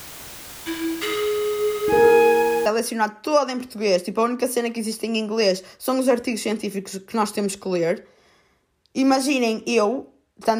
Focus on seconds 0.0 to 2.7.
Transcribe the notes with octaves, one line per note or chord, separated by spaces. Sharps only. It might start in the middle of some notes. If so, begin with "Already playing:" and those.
E4
G#4
E4 A#4 G#5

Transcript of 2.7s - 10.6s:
é lecionado todo em português, tipo, a única cena que existe em inglês são os artigos científicos que nós temos que ler. Imaginem eu, estando